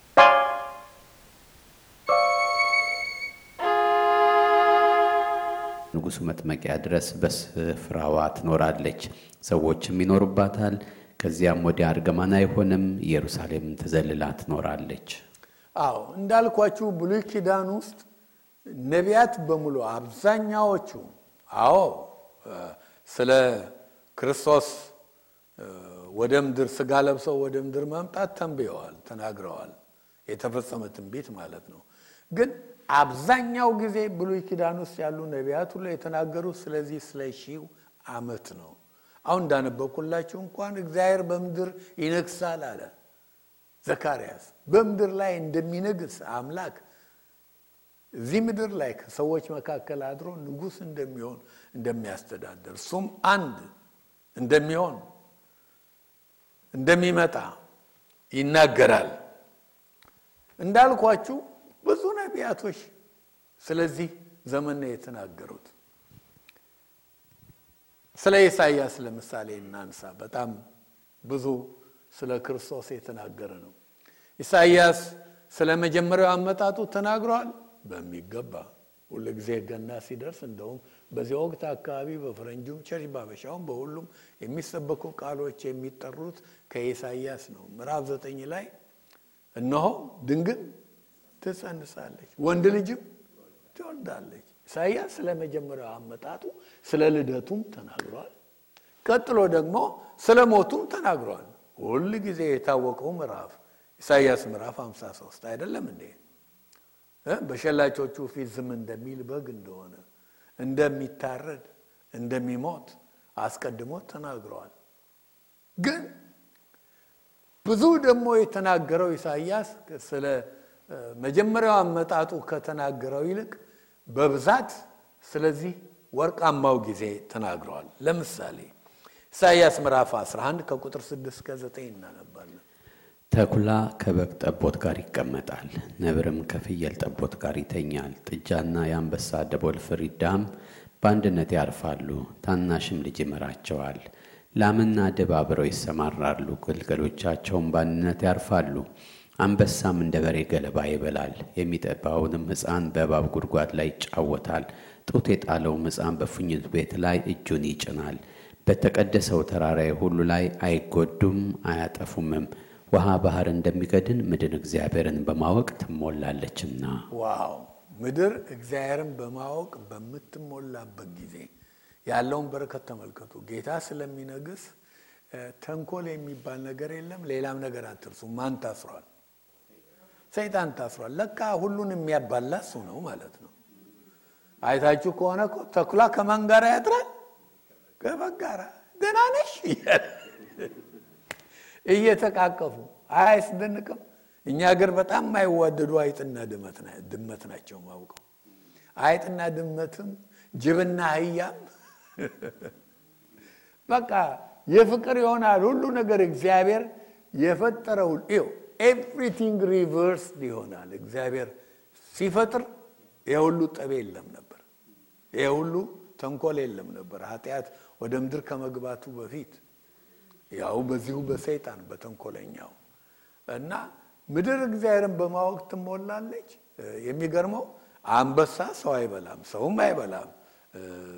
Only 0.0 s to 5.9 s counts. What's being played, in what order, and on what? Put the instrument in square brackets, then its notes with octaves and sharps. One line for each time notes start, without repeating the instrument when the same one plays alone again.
[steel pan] C#5 D5 F5 G#5 C6
[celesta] C5 D5 D6 [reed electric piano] F5 E6 [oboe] C#6 [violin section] C#7
[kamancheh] F4 G#4